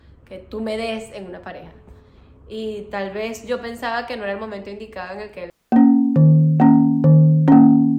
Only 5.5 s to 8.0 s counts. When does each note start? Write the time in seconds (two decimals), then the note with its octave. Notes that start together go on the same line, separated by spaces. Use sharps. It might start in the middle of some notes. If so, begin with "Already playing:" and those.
5.72 A#3 C#4
6.16 D#3
6.60 A#3 C#4
7.04 D#3
7.48 A#3 C#4